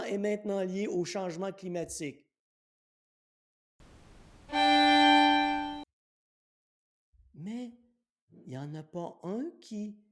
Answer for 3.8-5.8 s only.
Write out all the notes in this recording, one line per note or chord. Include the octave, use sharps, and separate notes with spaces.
D4 G5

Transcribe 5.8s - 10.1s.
Mais il n'y en a pas un qui